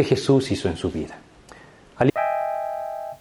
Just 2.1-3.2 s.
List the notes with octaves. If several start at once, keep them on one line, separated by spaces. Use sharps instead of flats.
D#5 E5 G5 G#5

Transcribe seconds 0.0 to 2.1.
Jesús hizo en su vida. Al